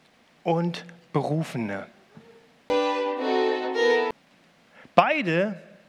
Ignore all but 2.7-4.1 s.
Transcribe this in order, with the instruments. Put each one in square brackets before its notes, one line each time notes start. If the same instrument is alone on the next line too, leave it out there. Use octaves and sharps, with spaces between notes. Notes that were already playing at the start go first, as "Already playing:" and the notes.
Already playing: [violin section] D4 G4 B4
C4 D#4 F#4 A4
B3 E4 A4 A#4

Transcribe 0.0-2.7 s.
und Berufene.